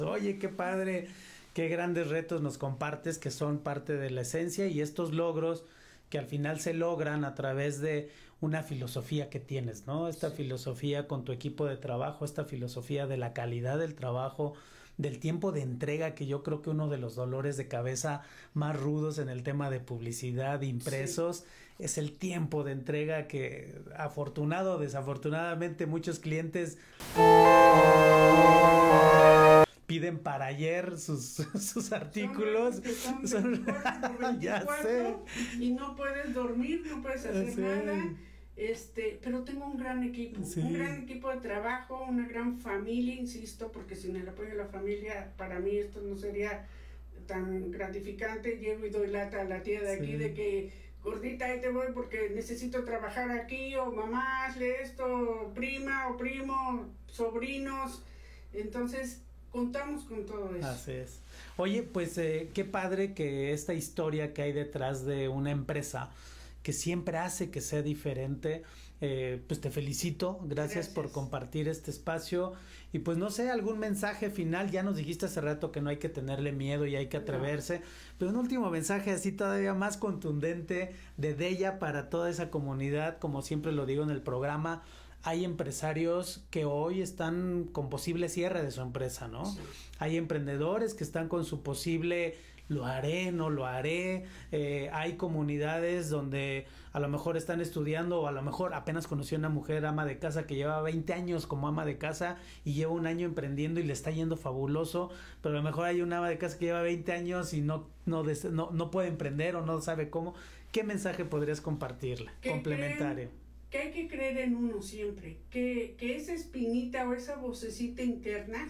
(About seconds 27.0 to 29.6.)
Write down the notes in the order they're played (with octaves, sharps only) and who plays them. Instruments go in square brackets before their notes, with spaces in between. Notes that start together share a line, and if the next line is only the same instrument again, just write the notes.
[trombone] E3 [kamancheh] A4
[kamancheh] C5
[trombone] D#3 [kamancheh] C5
[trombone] E3
E3
[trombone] D#3 [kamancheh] C#5
[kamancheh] D#5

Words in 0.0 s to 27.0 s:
Oye, qué padre qué grandes retos nos compartes que son parte de la esencia y estos logros que al final se logran a través de una filosofía que tienes, ¿no? Esta filosofía con tu equipo de trabajo, esta filosofía de la calidad del trabajo, del tiempo de entrega, que yo creo que uno de los dolores de cabeza más rudos en el tema de publicidad, impresos, es el tiempo de entrega que afortunado o desafortunadamente muchos clientes